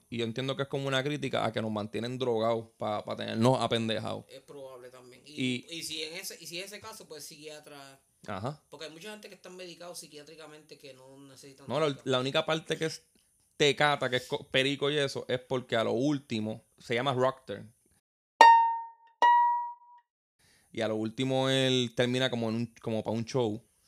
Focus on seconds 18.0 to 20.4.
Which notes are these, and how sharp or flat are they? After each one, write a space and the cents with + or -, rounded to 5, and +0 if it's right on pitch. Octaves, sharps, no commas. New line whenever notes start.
A#5 -25
A#5 +45